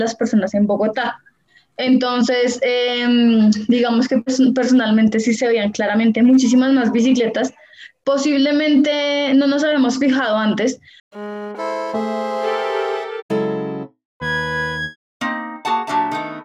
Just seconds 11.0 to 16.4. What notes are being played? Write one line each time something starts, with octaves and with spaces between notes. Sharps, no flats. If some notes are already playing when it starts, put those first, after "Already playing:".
G#3
E4 A4 C5
A3 G#4 C5 E5
G4 A4 A#4
C#3 F#3 G#3 C#4 E4 A4
D#2 B4 G#6
A#3 C4 D#4
A#3 F#4 G#4 F#5 A5
A#2 F#3 D4 G4 E5 A5
D#3 A3 B3